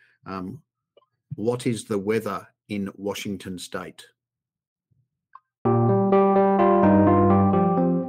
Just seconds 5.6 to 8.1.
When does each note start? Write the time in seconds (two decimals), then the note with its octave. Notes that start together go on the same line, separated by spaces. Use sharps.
5.65 A#2 G4
5.89 G3
6.12 G3 G4
6.36 G3
6.59 G3 F4
6.83 G2 D#4
7.06 G2 F4
7.30 G3 G4
7.53 F3 G4
7.77 F3 C4